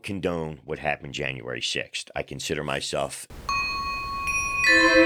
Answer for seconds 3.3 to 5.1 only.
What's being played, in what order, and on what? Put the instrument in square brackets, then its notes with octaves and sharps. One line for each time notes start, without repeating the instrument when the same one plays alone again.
[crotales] C#6
D#7
[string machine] E4 C5 [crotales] A6 B6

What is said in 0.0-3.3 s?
condone what happened January 6th. I consider myself